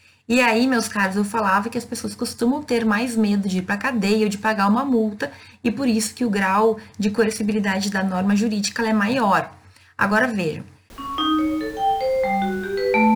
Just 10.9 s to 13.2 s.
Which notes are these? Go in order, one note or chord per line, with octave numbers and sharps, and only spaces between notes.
C#4
D#4
C#5
A4
G5
C5
G3
F#4
G4
B4
A3